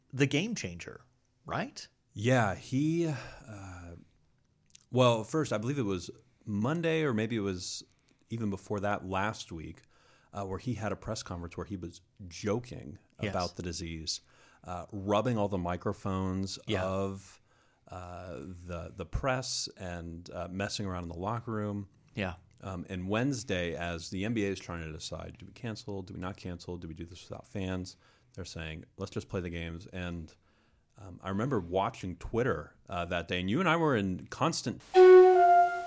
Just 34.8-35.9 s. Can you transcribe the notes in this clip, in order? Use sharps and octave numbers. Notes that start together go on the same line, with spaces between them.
F#4 F#5
F5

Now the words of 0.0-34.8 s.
the game changer, right? Yeah, he. Uh, well, first, I believe it was Monday, or maybe it was even before that last week, uh, where he had a press conference where he was joking Yes. about the disease, uh, rubbing all the microphones Yeah. of uh, the the press and uh, messing around in the locker room. Yeah, Um, and Wednesday, as the NBA is trying to decide, do we cancel? Do we not cancel? Do we do this without fans? They're saying, let's just play the games. And um, I remember watching Twitter uh, that day, and you and I were in constant